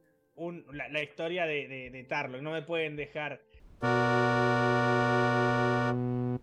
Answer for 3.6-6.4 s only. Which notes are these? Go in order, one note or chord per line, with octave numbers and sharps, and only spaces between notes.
B2 F#4 A#4 D5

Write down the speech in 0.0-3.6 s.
un- la, la historia de, de, de Tarlo. No me pueden dejar